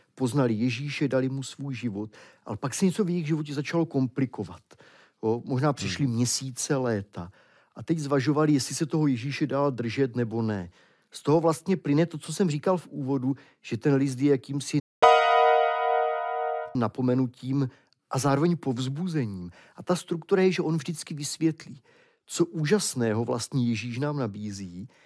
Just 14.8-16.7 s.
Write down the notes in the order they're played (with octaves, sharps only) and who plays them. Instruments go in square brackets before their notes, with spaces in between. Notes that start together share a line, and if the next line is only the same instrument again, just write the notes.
[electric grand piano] A#4 D#5 F5 F#5 B5 D#6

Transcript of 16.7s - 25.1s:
napomenutím a zároveň povzbuzením. A ta struktura je, že on vždycky vysvětlí, co úžasného vlastně Ježíš nám nabízí